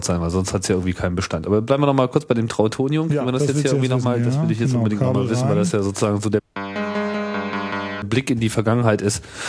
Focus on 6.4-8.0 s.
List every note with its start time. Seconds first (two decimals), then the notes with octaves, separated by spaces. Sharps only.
6.56 G2
6.76 G#3
6.95 G#3
7.14 G#3
7.34 G2
7.53 G2
7.72 G2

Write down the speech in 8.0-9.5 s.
Blick in die Vergangenheit ist,